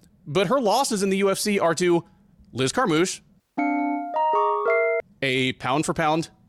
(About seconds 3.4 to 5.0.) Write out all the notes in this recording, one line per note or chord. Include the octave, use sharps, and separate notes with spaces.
C4 D4 F5 C#7
F5
D#5 A#5
G#4 C#6 D6
A#4 E5 C7